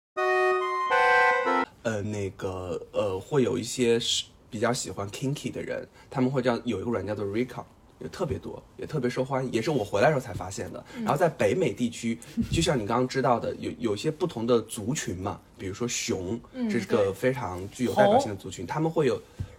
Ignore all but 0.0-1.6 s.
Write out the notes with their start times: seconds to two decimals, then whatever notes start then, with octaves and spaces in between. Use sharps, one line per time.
0.17 F#4 D#5 D#6
0.61 C6
0.91 B4 C5 F#5 G5 A5 B5
1.46 C4 F4 A4 A#4 B5 E6